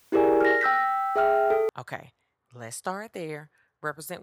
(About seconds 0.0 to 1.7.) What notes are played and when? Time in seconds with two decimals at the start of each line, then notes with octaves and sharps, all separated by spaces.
0.12 E4 G4 G#4 A#4 D5 G#5
0.41 F6 A#6
0.61 G5 E6 G6 B6
1.16 G#4 E5 G5 F6
1.50 A4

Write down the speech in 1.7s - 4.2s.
Okay, let's start there. Represent